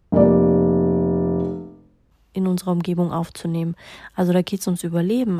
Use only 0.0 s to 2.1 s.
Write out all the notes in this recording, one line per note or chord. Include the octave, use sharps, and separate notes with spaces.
F1 A#3 D5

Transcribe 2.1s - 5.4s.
in unserer Umgebung aufzunehmen. Also da geht es ums Überleben.